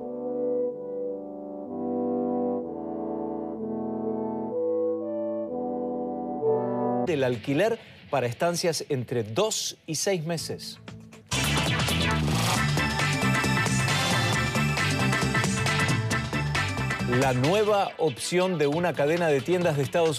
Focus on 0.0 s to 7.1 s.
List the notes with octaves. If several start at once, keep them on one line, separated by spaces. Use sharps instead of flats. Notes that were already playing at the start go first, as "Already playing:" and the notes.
Already playing: D2 D3 B3
B4
D2 D3 G3 B4
G2 E3 G3 B3
E2 D3 A3
E2 B2 A3
A4
A2 A3 B4
D5
E2 D3 G3 B3 B4
B2 G3 B3 A4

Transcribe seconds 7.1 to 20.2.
del alquiler para estancias entre 2 y 6 meses. La nueva opción de una cadena de tiendas de Estados